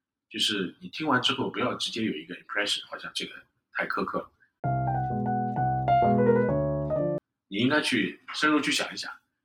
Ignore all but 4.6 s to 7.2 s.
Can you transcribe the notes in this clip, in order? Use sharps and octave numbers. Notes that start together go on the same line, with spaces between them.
C2 F5
G5
F#5
B2 G#3
F#5
C2 F#5
F5
B2 G#3
B4
A#4
B4
D2 C#5
D#5
D3 F3 D5